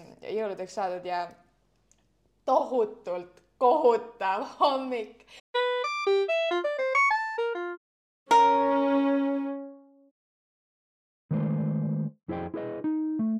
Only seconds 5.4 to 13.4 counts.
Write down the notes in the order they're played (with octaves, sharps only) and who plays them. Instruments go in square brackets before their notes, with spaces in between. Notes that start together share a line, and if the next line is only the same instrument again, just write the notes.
[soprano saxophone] B4
D6
G4
E5
F4
D5
C5
C#6
A5
A#4
F4
[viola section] C#4 [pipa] A#4
[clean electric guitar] D#3 G#3 A3 B4 C5
F2 E4 G#4 C5 D#5 G5
E4 G#4 B4 D#5
D#4
A3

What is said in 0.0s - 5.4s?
jõuludeks saadud ja tohutult kohutav hommik.